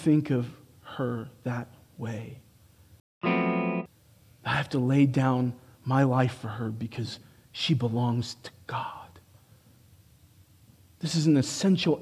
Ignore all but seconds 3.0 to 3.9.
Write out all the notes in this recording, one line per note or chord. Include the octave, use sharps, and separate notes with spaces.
F3 F#3 A3 B3 C4